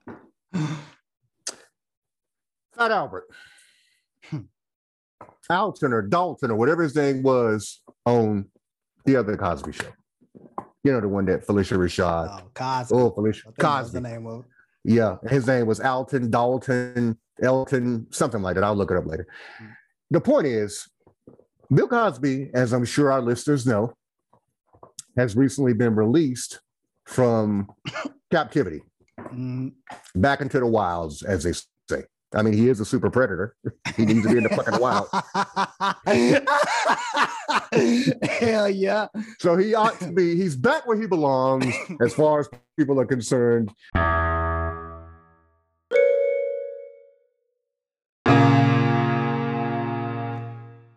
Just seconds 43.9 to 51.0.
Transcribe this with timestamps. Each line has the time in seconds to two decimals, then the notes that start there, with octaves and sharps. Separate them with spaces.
43.95 E2
45.91 A#4 B4 C#5 C#7
48.26 A#2 C#3 A#3